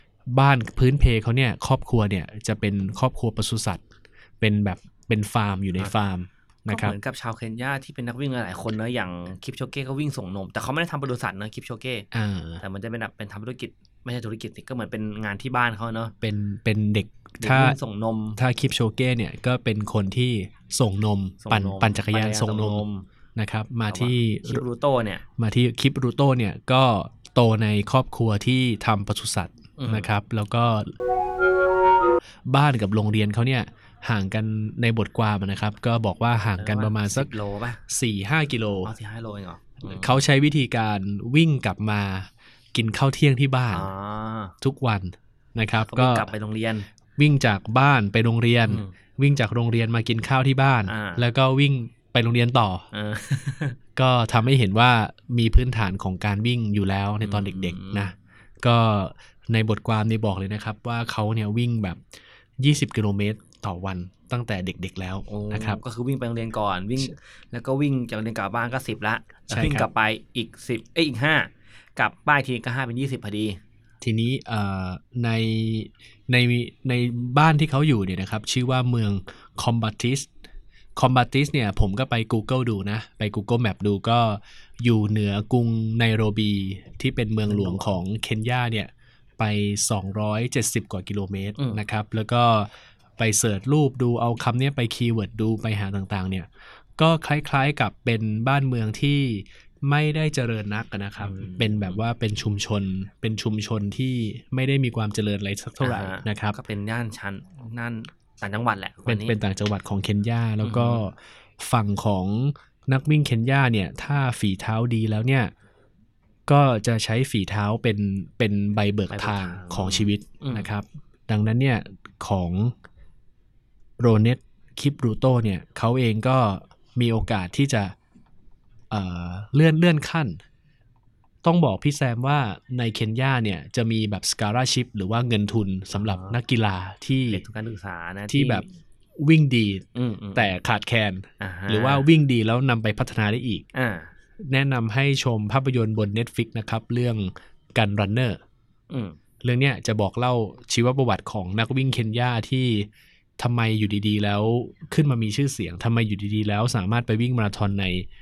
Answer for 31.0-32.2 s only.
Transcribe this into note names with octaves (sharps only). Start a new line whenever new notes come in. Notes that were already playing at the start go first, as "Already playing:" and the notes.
Already playing: F#4 B4
F#5
G#5
F#4 C#5 F6
A#5
F4 B4 D#6